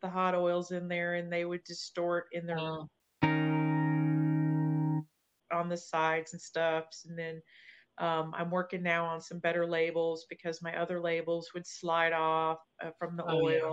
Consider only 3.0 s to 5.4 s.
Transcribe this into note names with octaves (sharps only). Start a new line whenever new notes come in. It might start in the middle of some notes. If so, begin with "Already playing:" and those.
D#3 C#4 D#4 A#4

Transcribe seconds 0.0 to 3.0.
the hot oils in there, and they would distort in their Oh.